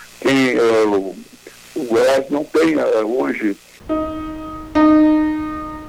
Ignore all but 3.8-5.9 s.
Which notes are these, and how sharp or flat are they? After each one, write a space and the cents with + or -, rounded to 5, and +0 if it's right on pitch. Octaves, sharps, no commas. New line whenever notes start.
D#4 +10
D#4 -20